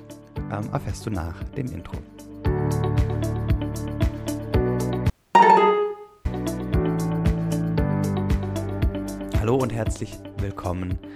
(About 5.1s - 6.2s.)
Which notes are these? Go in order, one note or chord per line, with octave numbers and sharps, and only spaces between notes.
A#5
A4
A5
G#4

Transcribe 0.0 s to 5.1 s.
ähm, erfährst du nach dem Intro.